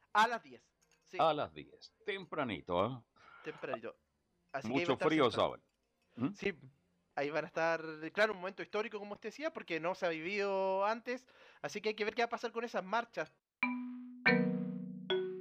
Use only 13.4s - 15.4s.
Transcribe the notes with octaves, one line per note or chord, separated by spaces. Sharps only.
B3
D#3 F#3 A#3 B3 A#4 B4
F#4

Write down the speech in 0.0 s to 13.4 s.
A las 10. Sí, A las 10. Tempranito, a Mucho frío saben. ¿Mm? Sí, ahí van a estar, claro, un momento histórico, como usted decía, porque no se ha vivido antes, así que hay que ver qué va a pasar con esas marchas.